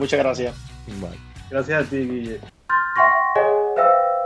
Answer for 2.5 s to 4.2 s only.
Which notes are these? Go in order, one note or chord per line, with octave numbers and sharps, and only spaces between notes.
C6 F6 G6 A6
E5 F#5 G5 C6 C#6 A#6
G#4 C#5 D#5 F#5 G#5
B4 C5 E5 F5 G5 E6